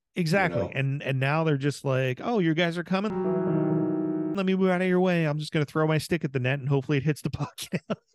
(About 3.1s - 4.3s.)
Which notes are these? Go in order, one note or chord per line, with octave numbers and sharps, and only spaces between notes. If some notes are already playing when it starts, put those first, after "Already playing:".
Already playing: F#3 G3
E3
D#3
D#3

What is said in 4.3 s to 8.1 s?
Let me move out of your way. I'm just gonna throw my stick at the net and hopefully it hits the puck.